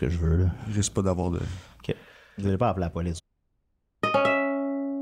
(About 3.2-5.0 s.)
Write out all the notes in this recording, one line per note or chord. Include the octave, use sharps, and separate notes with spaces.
D#5
C#4
E5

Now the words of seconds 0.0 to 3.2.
que je veux, là. il risque pas d'avoir de. Vous n'allez pas appeler la police,